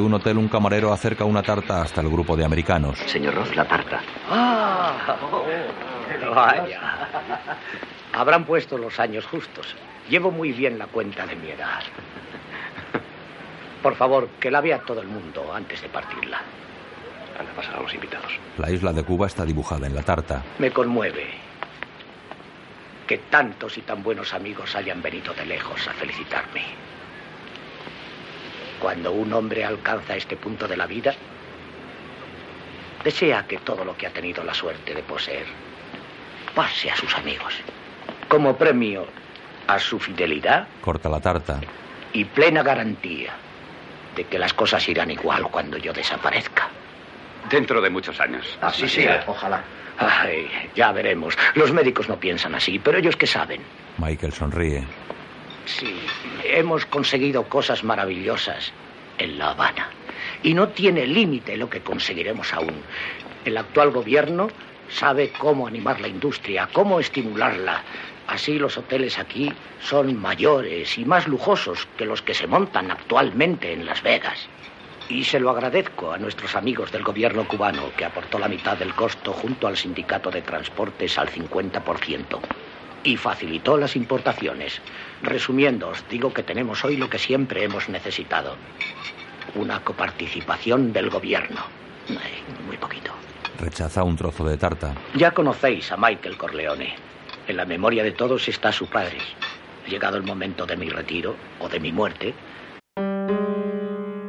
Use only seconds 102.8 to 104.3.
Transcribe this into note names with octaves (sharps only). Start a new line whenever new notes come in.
G3
G#3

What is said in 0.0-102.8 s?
un hotel, un camarero acerca una tarta hasta el grupo de americanos. Señor Roth, la tarta. Ah, vaya. Habrán puesto los años justos. Llevo muy bien la cuenta de mi edad. Por favor, que la vea todo el mundo antes de partirla. Anda, pasar a los invitados. La isla de Cuba está dibujada en la tarta. Me conmueve que tantos y tan buenos amigos hayan venido de lejos a felicitarme. Cuando un hombre alcanza este punto de la vida, desea que todo lo que ha tenido la suerte de poseer pase a sus amigos, como premio a su fidelidad Corta la tarta. y plena garantía de que las cosas irán igual cuando yo desaparezca. Dentro de muchos años. Así sea, ojalá. Ay, ya veremos. Los médicos no piensan así, pero ellos qué saben. Michael sonríe. Sí, hemos conseguido cosas maravillosas en La Habana. Y no tiene límite lo que conseguiremos aún. El actual gobierno sabe cómo animar la industria, cómo estimularla. Así los hoteles aquí son mayores y más lujosos que los que se montan actualmente en Las Vegas. Y se lo agradezco a nuestros amigos del gobierno cubano, que aportó la mitad del costo junto al sindicato de transportes al 50%. Y facilitó las importaciones. Resumiendo, os digo que tenemos hoy lo que siempre hemos necesitado. Una coparticipación del gobierno. Muy poquito. Rechaza un trozo de tarta. Ya conocéis a Michael Corleone. En la memoria de todos está su padre. Llegado el momento de mi retiro o de mi muerte,